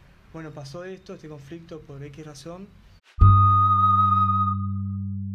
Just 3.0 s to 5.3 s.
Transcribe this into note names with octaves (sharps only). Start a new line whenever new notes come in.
G2 D#6